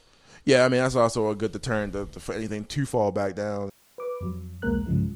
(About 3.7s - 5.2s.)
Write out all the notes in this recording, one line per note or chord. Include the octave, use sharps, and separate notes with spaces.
B4 D6
F2 F#3
B1 E2 G#3 A#3 A#4 F#6
C2 G2 C#3 F3 G#3